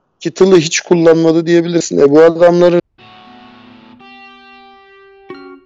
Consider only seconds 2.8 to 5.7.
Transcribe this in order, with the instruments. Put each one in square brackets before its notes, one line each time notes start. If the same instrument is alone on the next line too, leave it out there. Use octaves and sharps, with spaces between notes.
[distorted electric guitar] A2 F#4
[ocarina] B3
[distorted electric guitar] G4
[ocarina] C#4 [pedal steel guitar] F#4 F6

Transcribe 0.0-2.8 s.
Kittle'ı hiç kullanmadı diyebilirsin. E bu adamların